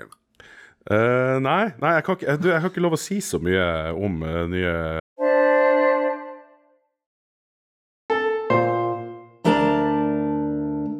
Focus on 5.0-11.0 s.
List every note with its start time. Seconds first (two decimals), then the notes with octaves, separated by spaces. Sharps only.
5.18 D4 C5 E5 A5
8.10 A4
8.50 A#2 C5
9.44 D2 A3 D4 A#4 G#5 A5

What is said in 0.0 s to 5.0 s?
eller? Eh, nei, nei jeg, kan ikke, jeg, du, jeg har ikke lov å si så mye om uh, nye